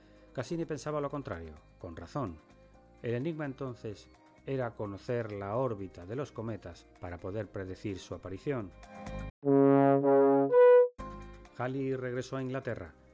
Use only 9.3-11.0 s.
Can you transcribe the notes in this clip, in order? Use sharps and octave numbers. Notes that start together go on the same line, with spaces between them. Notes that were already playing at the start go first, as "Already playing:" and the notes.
C#3
C#3
B4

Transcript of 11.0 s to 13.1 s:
Halley regresó a Inglaterra,